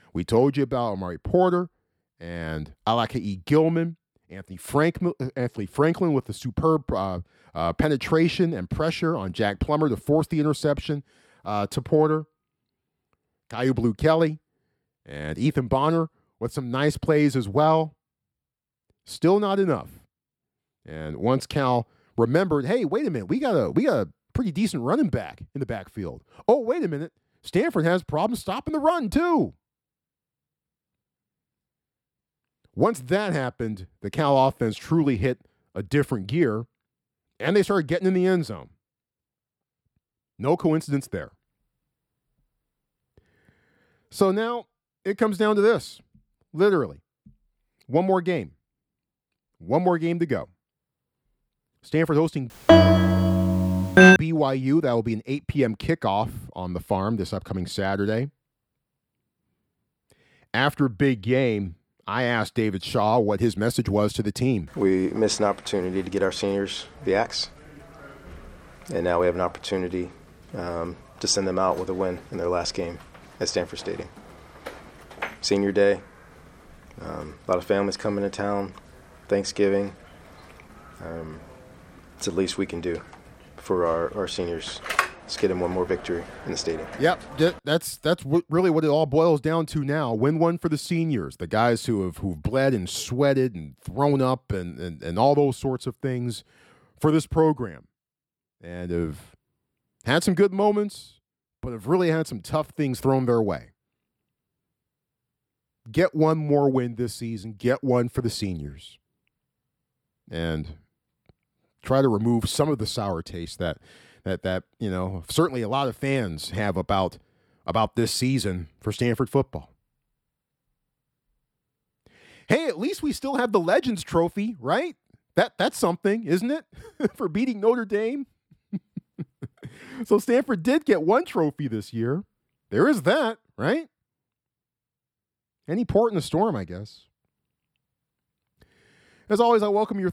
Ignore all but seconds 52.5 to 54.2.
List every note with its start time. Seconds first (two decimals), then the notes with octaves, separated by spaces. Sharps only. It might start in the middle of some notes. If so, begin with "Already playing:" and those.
52.69 F#2 E4
53.97 F#3 G6 E7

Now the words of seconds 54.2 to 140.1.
BYU. That will be an 8 p.m. kickoff on the farm this upcoming Saturday. After a big game, I asked David Shaw what his message was to the team. We missed an opportunity to get our seniors the Axe, and now we have an opportunity um, to send them out with a win in their last game at Stanford Stadium. Senior day, um, a lot of families coming to town, Thanksgiving. Um, it's the least we can do for our, our seniors. Let's get them one more victory in the stadium. Yep, that's that's really what it all boils down to now. Win one for the seniors, the guys who have who've bled and sweated and thrown up and, and, and all those sorts of things for this program, and have had some good moments, but have really had some tough things thrown their way. Get one more win this season. Get one for the seniors, and try to remove some of the sour taste that that that you know certainly a lot of fans have about about this season for Stanford football. Hey, at least we still have the Legends Trophy, right? That that's something, isn't it? for beating Notre Dame. so Stanford did get one trophy this year. There is that, right? Any port in the storm, I guess. As always, I welcome your